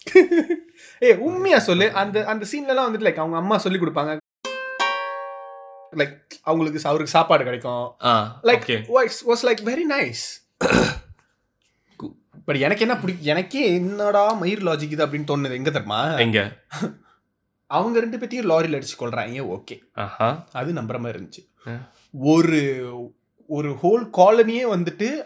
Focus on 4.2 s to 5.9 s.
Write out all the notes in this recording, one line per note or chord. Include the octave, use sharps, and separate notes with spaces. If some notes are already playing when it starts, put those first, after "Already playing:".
C5
A#4 C#5 G5 B5